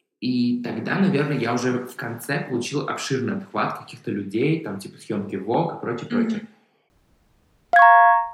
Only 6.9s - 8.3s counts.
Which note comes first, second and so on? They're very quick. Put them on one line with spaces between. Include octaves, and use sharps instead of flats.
F5 G#6 C#6 A#5